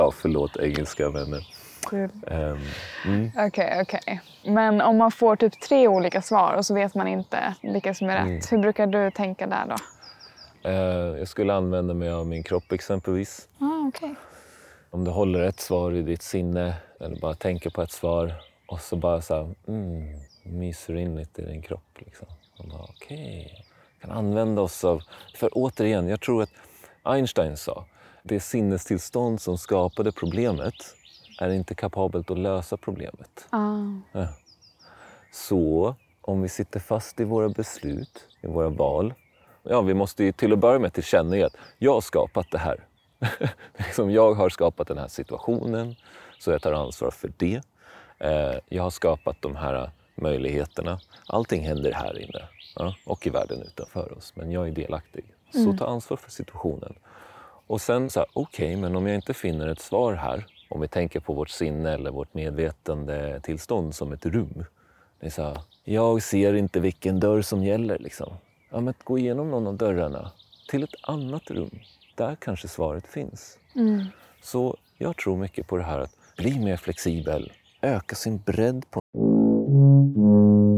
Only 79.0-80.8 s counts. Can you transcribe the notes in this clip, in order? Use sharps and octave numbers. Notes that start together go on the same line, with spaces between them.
A1
C#3
G#2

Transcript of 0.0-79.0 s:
Ja, förlåt engelska men... Kul. ehm, mm. Okej, okej. Men om man får typ tre olika svar och så vet man inte vilka som är rätt. Mm. Hur brukar du tänka där då? Eh, jag skulle använda mig av min kropp exempelvis. Ah, okej. Om du håller ett svar i ditt sinne eller bara tänker på ett svar och så bara så här, mm, myser in lite i din kropp. Liksom. Okej, kan använda oss av... För återigen, jag tror att Einstein sa det sinnestillstånd som skapade problemet är inte kapabelt att lösa problemet. Ah. Så om vi sitter fast i våra beslut, i våra val. Ja, vi måste ju till att börja med tillkänna att jag har skapat det här. liksom jag har skapat den här situationen, så jag tar ansvar för det. Eh, jag har skapat de här möjligheterna. Allting händer här inne ja, och i världen utanför oss, men jag är delaktig. Så ta ansvar för situationen. Och sen så här, okej, men om jag inte finner ett svar här, om vi tänker på vårt sinne eller vårt medvetande tillstånd som ett rum. Det är så här, jag ser inte vilken dörr som gäller. Liksom. Ja, men gå igenom någon av dörrarna till ett annat rum. Där kanske svaret finns. Mm. Så jag tror mycket på det här att bli mer flexibel, öka sin bredd på